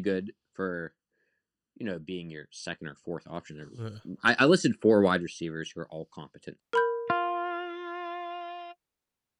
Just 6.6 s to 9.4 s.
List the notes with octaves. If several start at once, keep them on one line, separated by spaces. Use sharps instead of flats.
A#4 B5 G6
F4